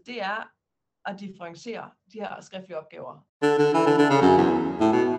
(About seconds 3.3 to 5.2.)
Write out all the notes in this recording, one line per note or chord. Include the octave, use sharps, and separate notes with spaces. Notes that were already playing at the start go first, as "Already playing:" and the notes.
D3
D3
E3
D3
D3
C#3
F#2
E2
A2
B2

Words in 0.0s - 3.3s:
det er at differentiere de her skriftlige opgaver.